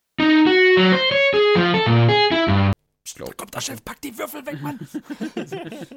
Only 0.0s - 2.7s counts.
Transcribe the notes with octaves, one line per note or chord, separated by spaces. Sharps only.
D#4
F#4
F#3
C5
C#5
G#4
F3
A4
A#2
G#4
E4
G2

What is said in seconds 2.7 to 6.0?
Psst, da kommt der Chef, pack die Würfel weg, Mann!